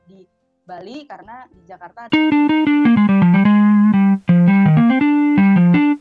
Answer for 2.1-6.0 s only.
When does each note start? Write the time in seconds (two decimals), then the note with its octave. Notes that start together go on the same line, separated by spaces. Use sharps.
2.13 D#4
2.32 D4
2.49 D#4
2.67 D4
2.85 A#3
2.97 G#3
3.09 G3
3.22 F3
3.34 G3
3.45 G#3
3.94 G3
4.29 F3
4.48 G3
4.66 D#3
4.77 A#3
4.90 C4
5.01 D4
5.38 G3
5.56 F3
5.74 D4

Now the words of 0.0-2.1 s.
di Bali karena di Jakarta